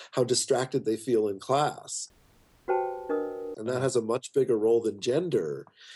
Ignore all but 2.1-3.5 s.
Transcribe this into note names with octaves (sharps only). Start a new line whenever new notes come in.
F#4 G4 B4 C5 G5 A5
D4 A#4 B4 D#5 D#6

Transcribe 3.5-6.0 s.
And that has a much bigger role than gender.